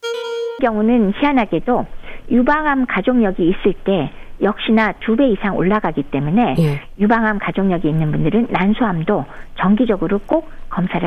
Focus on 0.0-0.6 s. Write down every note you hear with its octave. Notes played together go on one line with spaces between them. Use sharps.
A#4
B4
A#4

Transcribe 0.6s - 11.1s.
경우는 희한하게도 유방암 가족력이 있을 때 역시나 두배 이상 올라가기 때문에 예. 유방암 가족력이 있는 분들은 난소암도 정기적으로 꼭 검사를